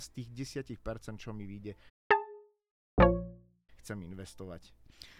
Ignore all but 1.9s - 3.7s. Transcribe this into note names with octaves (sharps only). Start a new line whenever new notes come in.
G#4 A5
A#1 F3 C#5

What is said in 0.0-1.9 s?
z tých 10%, čo mi vyjde,